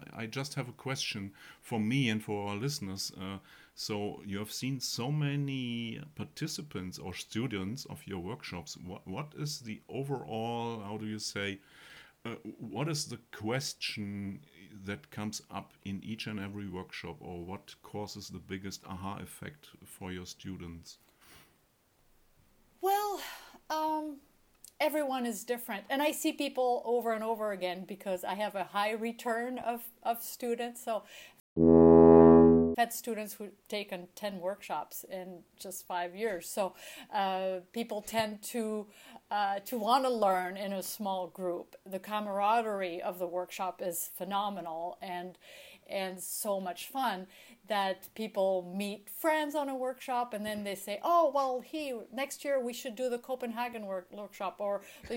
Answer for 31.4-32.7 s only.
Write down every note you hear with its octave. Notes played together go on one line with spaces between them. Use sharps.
E2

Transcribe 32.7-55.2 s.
had students who've taken 10 workshops in just five years. So uh, people tend to, uh, to want to learn in a small group. The camaraderie of the workshop is phenomenal and, and so much fun that people meet friends on a workshop and then they say, oh, well, he, next year we should do the Copenhagen work, workshop or the